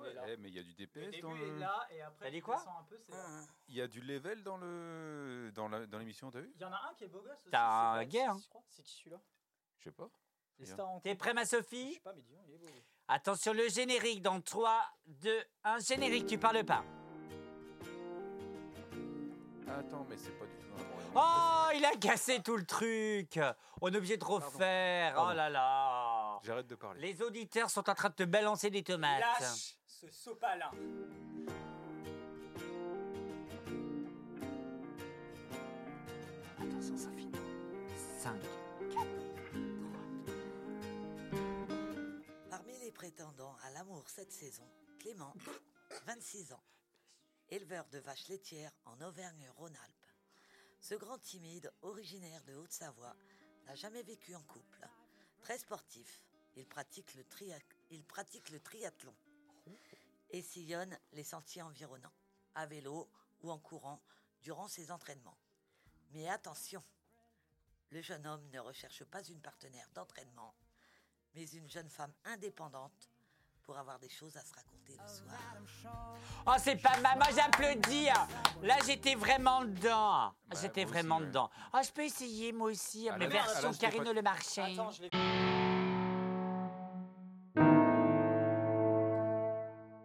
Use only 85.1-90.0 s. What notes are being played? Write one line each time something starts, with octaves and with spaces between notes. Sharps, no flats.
F#3 A4
A2 D#3 A3 B3 D#4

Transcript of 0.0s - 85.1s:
ouais, est eh, mais il y a du Le DPS dans est le. là et après T'as dit tu quoi descends un peu, c'est là. Hein. Il y a du level dans le dans la- dans l'émission, t'as vu? Il y en a un qui est beau gosse aussi. T'as un c'est gay, hein. je crois. C'est qui celui-là? Je sais pas. Les Bien. stars en T'es prêt, ma Je Sophie sais pas, mais dis donc, il est beau. Attention, le générique dans 3, 2, 1. Générique, tu parles pas. Attends, mais c'est pas du tout dans. Oh, il a cassé tout le truc. On est obligé de refaire. Pardon. Oh là là. J'arrête de parler. Les auditeurs sont en train de te balancer des tomates. Lâche ce sopalin. Attention, Sophie. 5. Parmi les prétendants à l'amour cette saison, Clément, 26 ans, éleveur de vaches laitières en Auvergne-Rhône-Alpes. Ce grand timide, originaire de Haute-Savoie, n'a jamais vécu en couple. Très sportif, il pratique le, triathlon et sillonne les sentiers environnants, à vélo ou en courant durant ses entraînements. Mais attention, le jeune homme ne recherche pas une partenaire d'entraînement, mais une jeune femme indépendante pour avoir des choses à se raconter le soir. Oh, c'est pas mal. Moi, j'applaudis. Là, j'étais vraiment dedans. j'étais moi vraiment aussi, ouais. dedans. Oh, je peux essayer, moi aussi. Ah, mais version pas- Le Marchand. Attends, je l'ai